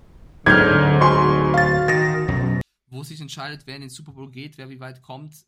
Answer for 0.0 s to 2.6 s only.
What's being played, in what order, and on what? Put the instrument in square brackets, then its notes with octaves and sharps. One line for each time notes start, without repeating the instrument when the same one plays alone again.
[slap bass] D1 F#3 [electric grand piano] G#2 [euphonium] D3 [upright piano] F6 G6 G#6
[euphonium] F#4 [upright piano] G#5 C6 C#6
[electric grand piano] F5 A6
[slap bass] D#3 [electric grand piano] A6 A#6
[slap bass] B1 F#2